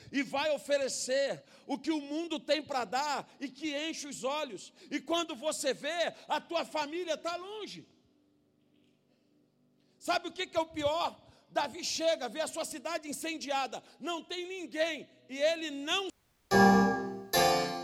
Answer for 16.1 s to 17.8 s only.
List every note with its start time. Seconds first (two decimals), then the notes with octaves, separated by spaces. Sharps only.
16.51 C2 A#2 G3
17.33 D3 F3 C4 F4 A4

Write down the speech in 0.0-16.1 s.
e vai oferecer o que o mundo tem para dar e que enche os olhos. E quando você vê, a tua família está longe. Sabe o que é o pior? Davi chega, vê a sua cidade incendiada, não tem ninguém, e ele não